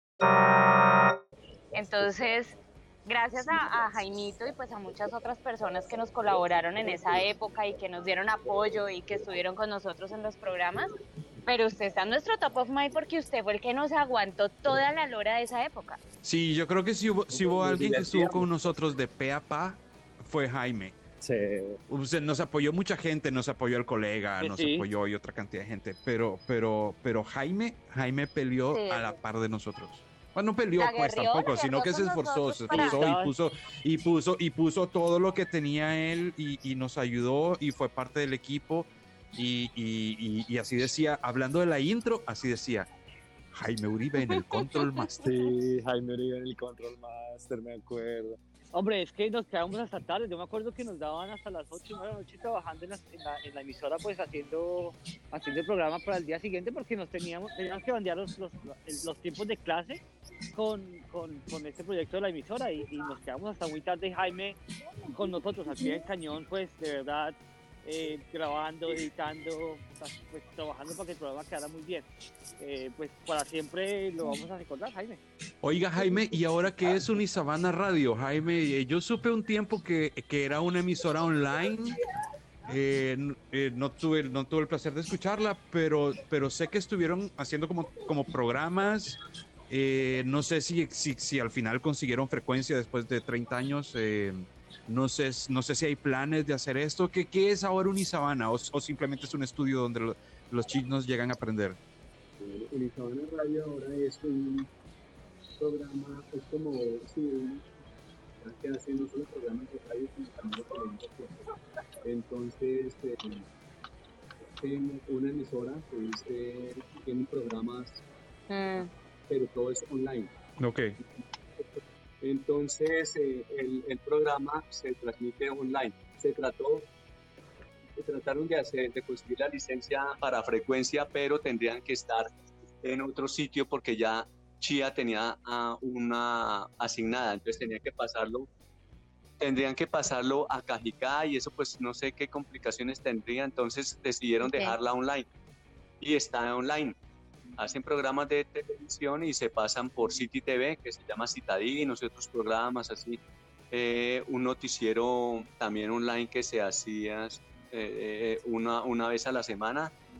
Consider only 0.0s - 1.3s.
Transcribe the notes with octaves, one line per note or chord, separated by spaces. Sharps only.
C3 F#3 G3 A#4 D#6 A#6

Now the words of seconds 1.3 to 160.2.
Entonces, gracias a, a Jaimito y pues a muchas otras personas que nos colaboraron en esa época y que nos dieron apoyo y que estuvieron con nosotros en los programas. Pero usted está en nuestro top of mind porque usted fue el que nos aguantó toda la lora de esa época. Sí, yo creo que si hubo, si hubo alguien que estuvo con nosotros de pe a pa, fue Jaime. Sí. Usted, nos apoyó mucha gente, nos apoyó el colega, Sí, nos sí. apoyó y otra cantidad de gente, pero, pero, pero Jaime, Jaime peleó Sí. a la par de nosotros. Bueno, no peleó pues tampoco, sino que se esforzó, se esforzó para- y puso, y puso, y puso todo lo que tenía él y, y nos ayudó y fue parte del equipo. Y, y- y- y así decía, hablando de la intro, así decía, Jaime Uribe en el Control Master. Sí, Jaime Uribe en el Control Master, me acuerdo. Hombre, es que nos quedamos hasta tarde. Yo me acuerdo que nos daban hasta las 8 de la noche trabajando en la, en la- en emisora, pues haciendo, haciendo el programa para el día siguiente, porque nos teníamos, teníamos que bandear los, los, tiempos de clase con, con, este proyecto de la emisora y, nos quedamos hasta muy tarde. Jaime con nosotros, pie del cañón, pues de verdad, eh, grabando, editando, pues trabajando para que el programa quedara muy bien. Eh, pues para siempre lo vamos a recordar, Jaime. Oiga, Jaime, ¿y ahora qué es Unisabana Radio? Jaime, eh, yo supe un tiempo que, que era una emisora online. eh, eh, no, tuve, no tuve el placer de escucharla, pero, pero sé que estuvieron haciendo como, como programas. eh, no sé si, si, si al final consiguieron frecuencia después de 30 años. No, sé, no sé si hay planes de hacer esto. ¿Qué, qué es ahora Unisabana? ¿O, o simplemente es un estudio donde lo- los chicos llegan a aprender? Eh, Unisabana Radio ahora es un programa, es como, sí, un- que hace no solo programas de radio, sino también de televisión. Entonces, eh, una emisora que es, eh, tiene programas, Mm, pero todo es online. Ok. Entonces, eh, el, el programa se transmite online. Se trató, se trataron de hacer, de conseguir la licencia para frecuencia, pero tendrían que estar en otro sitio porque ya Chía tenía ah, una asignada, entonces tenía que pasarlo, tendrían que pasarlo a Cajicá y eso pues no sé qué complicaciones tendría, entonces decidieron dejarla online y está online. Hacen programas de televisión y se pasan por City TV, que se llama Citadinos y otros programas así. Eh, un noticiero también online que se hacía eh, una, una vez a la semana.